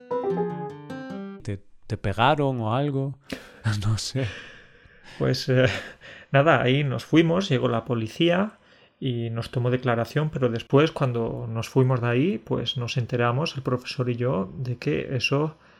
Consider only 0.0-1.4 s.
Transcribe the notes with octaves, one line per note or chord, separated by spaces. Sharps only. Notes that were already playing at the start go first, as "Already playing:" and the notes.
Already playing: B3
C4 B4
G4
F3
G#4
D3
D3
C4
G3